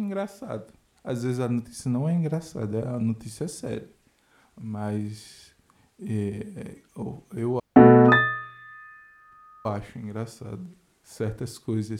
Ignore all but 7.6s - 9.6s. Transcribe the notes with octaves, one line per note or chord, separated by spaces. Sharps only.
B2 A3 F#4 A4
D#6 A6